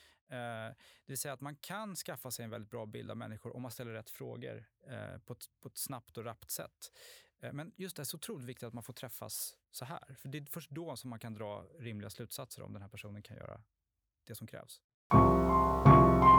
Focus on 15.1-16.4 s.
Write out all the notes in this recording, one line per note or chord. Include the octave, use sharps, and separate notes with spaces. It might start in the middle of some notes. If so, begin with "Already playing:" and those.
C2 C3 F3 C#6
C6
C2 C3 F3 C#6
C6